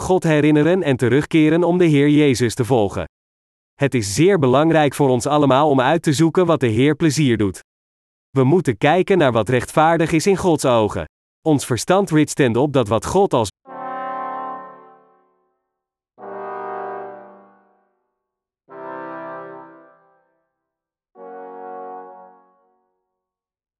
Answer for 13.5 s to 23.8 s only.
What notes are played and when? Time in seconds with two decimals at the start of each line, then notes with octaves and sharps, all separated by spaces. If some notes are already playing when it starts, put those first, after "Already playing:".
13.67 D3 F#3 A3 C4
16.18 B2 G3 A#3 D#4 F#4
18.67 C3 E3 G3 C4 E4
21.16 F#3 A#3 C#4 F#4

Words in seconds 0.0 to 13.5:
God herinneren en terugkeren om de Heer Jezus te volgen. Het is zeer belangrijk voor ons allemaal om uit te zoeken wat de Heer plezier doet. We moeten kijken naar wat rechtvaardig is in Gods ogen. Ons verstand ritst op dat wat God als